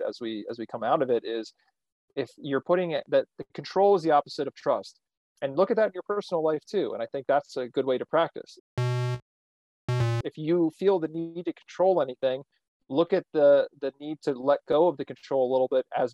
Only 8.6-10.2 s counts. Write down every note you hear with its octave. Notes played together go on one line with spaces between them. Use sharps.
B2
B2
A#2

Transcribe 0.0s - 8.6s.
as we as we come out of it is if you're putting it that the control is the opposite of trust and look at that in your personal life too and i think that's a good way to practice.